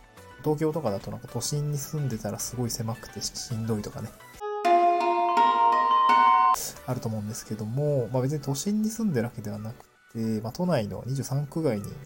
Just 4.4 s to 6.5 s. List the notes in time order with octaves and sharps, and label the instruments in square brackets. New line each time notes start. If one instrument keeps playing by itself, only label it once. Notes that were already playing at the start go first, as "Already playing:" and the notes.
Already playing: [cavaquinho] G#4
F4
[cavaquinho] F4 [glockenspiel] A#5
[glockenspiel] C6
[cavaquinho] A#4 [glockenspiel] A#5
[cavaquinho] D#5 [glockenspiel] C6
[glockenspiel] C6
[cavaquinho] F#5 [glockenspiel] A#5
[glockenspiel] C6